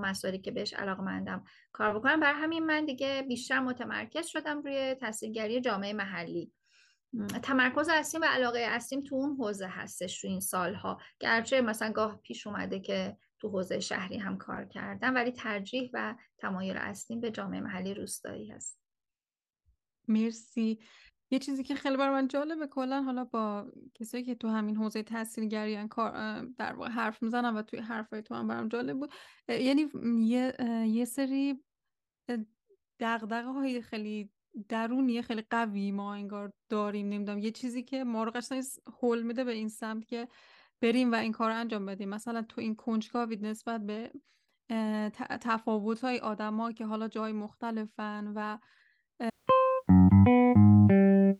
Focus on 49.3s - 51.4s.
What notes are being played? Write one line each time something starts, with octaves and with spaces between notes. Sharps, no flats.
C5
F#2
G2
B3
G#2
G3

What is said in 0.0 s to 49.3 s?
مسائلی که بهش علاقه مندم کار بکنم. برای همین من دیگه بیشتر متمرکز شدم روی تحصیلگری جامعه محلی. تمرکز اصلیم و علاقه اصلیم تو اون حوزه هستش تو این سالها. گرچه مثلا گاه پیش اومده که تو حوزه شهری هم کار کردم ولی ترجیح و تمایل اصلیم به جامعه محلی روستایی هست. مرسی. یه چیزی که خیلی بر من جالبه کلا حالا با کسایی که تو همین حوزه تحصیلگری کار در واقع حرف می‌زنم و توی حرفای تو هم برام جالب بود. یعنی یه, یه سری دغدغه های خیلی درونیه خیلی قوی. ما انگار داریم نمی‌دونم. یه چیزی که ما رو قشنگ هول میده به این سمت که بریم و این کار رو انجام بدیم. مثلا تو این کنجکاوی نسبت به تفاوت های آدم که حالا جای مختلفن و